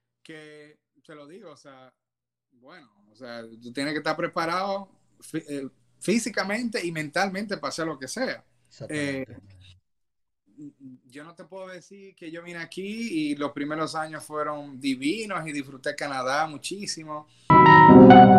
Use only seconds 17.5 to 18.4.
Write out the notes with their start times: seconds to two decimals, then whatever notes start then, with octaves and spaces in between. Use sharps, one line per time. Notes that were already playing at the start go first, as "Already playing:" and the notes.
Already playing: C3 D#3 F#3 B5 E6
17.66 A#5
17.88 C2 B2 G3 C4
18.10 F#5